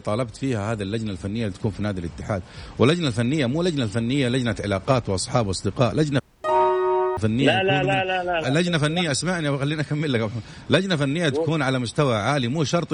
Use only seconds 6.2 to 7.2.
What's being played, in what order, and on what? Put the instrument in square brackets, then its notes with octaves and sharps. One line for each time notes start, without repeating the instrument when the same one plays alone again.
[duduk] F#4 [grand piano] D#5 A#5